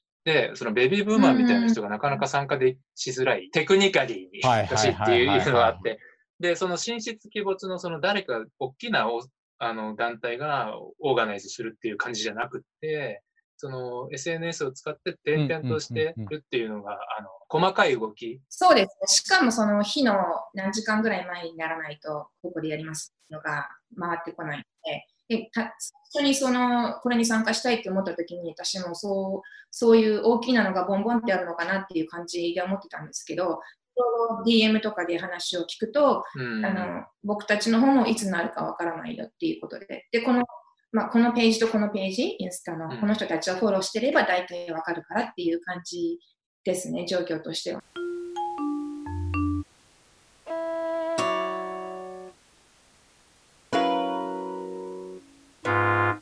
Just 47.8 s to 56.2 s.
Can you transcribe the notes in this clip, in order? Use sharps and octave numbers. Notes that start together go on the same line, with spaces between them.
F4
G#5
D4
F2
D4
E4
F#3 C#5 D5
F#3 C#4 E4 A#4 B4 F5
G#2 B3 F4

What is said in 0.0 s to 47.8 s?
で、そのベビーブーマーみたいな人がなかなか参加でしづらい、テクニカリーにはい欲しいっていうのがあって、で、その進出鬼没のその誰か大きなおあの団体がオーガナイズするっていう感じじゃなくって、その SNS を使って点々としてるっていうのが、あの、細かい動き。そうですね。しかもその日の何時間ぐらい前にならないと、ここでやりますのが回ってこないので、でた最初にその、これに参加したいって思った時に、私もそう、そういう大きなのがボンボンってあるのかなっていう感じで思ってたんですけど、DM とかで話を聞くと、うん。あの、僕たちの方もいつになるかわからないよっていうことで。で、この、まあ、このページとこのページ、インスタのうんこの人たちをフォローしてれば大体わかるからっていう感じですね、状況としては。